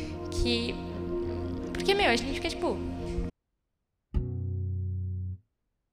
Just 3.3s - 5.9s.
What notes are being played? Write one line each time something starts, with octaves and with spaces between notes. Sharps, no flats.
F#2 B2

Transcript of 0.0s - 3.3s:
Que. Porque, meu, a gente fica tipo.